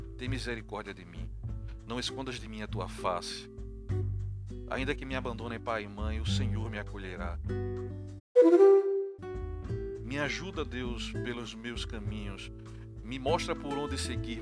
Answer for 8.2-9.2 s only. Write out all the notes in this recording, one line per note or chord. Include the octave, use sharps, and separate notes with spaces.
B4
E4
F4
G4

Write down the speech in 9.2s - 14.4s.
Me ajuda, Deus, pelos meus caminhos. Me mostra por onde seguir,